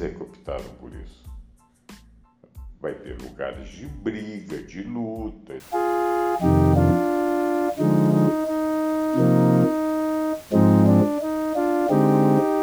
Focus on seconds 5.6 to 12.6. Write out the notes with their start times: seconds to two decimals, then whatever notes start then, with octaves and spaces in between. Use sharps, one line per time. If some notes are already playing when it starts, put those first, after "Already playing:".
5.73 F4 G#4
6.42 F2 C3 D#3 D#4 G4
6.76 D4 F4
7.78 D3 F3 G#3 D#4
8.13 D#4
8.47 D#4
9.15 C3 F3 A#3
10.52 G#2 F3 G#3 C4 D#4
10.87 D4
11.22 D#4
11.55 D4 F4
11.90 D3 G#3 C4 D#4 G4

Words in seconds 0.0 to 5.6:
é que optaram por isso. Vai ter lugares de briga, de luta,